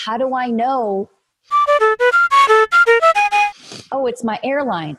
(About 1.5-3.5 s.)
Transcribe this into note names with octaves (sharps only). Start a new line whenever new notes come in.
D6
D5
A4
B4
F6
C#6
A4
F6
A#4
E5
G#5
G#5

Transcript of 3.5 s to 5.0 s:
Oh, it's my airline.